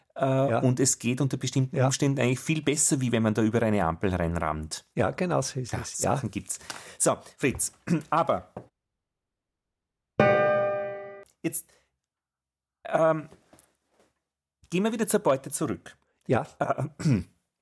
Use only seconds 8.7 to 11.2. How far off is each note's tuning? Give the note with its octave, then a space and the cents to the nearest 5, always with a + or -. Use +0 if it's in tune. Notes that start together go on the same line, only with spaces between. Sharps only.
G4 +10 D5 +45 F#5 +0